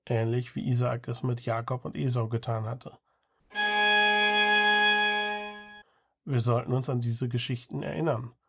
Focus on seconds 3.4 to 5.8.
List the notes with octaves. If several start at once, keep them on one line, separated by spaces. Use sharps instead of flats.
G#3 G#5